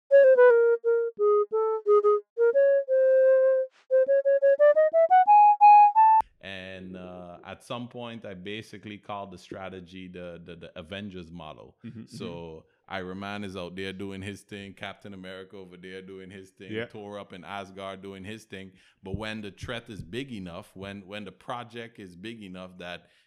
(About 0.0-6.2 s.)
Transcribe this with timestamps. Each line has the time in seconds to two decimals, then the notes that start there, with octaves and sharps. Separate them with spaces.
0.12 C#5
0.24 C5
0.37 B4
0.50 A#4
0.84 A#4
1.18 G#4
1.52 A4
1.87 G#4
2.03 G#4
2.38 A#4
2.54 C#5
2.89 C5
3.91 C5
4.08 C#5
4.25 C#5
4.42 C#5
4.59 D5
4.76 D#5
4.93 E5
5.10 F#5
5.27 G#5
5.61 G#5
5.96 A5